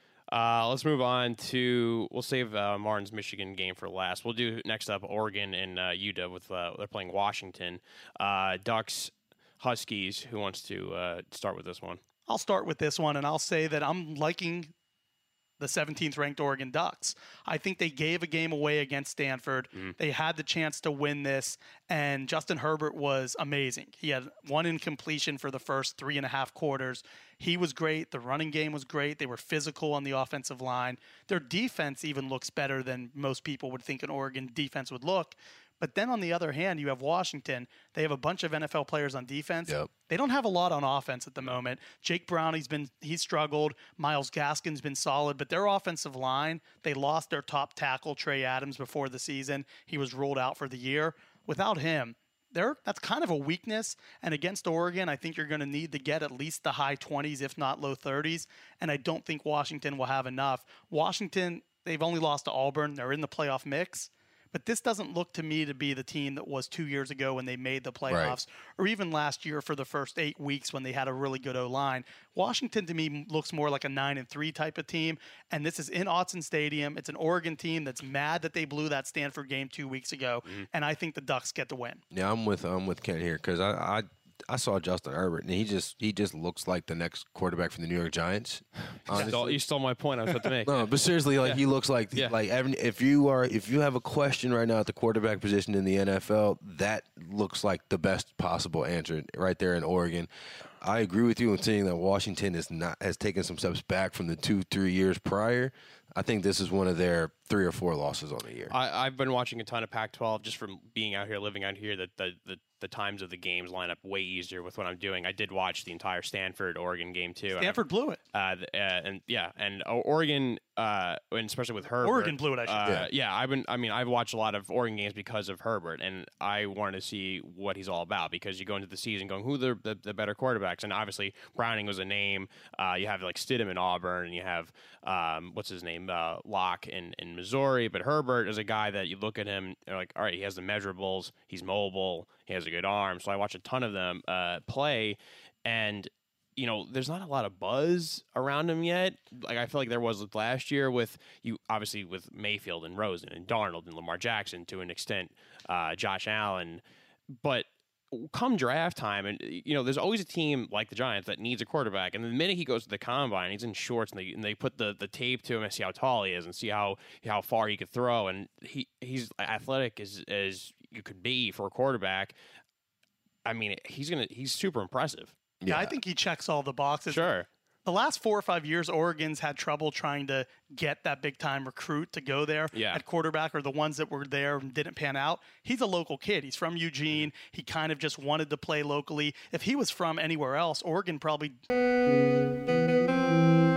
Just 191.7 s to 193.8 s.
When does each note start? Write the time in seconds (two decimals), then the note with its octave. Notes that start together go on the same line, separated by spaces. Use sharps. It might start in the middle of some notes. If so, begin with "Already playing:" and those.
Already playing: B3
192.06 C#3
192.67 E3 B3
192.88 B3
192.98 F3
193.08 C4
193.29 E3